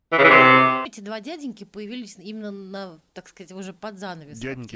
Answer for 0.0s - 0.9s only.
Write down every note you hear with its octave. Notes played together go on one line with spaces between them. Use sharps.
E3
C#3
E3
C3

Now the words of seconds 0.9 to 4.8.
эти два дяденьки появились именно на, так сказать, уже под занавес? Дяденьки